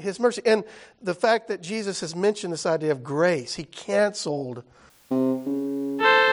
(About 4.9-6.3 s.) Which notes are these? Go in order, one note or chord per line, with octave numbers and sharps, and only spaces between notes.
C3
C#3
A4 C5